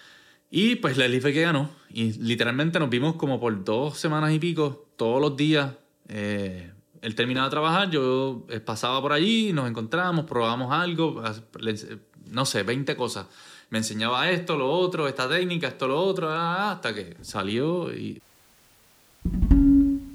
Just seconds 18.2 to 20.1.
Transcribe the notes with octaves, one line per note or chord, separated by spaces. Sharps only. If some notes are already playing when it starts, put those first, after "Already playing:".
E3
G3
A3
C#4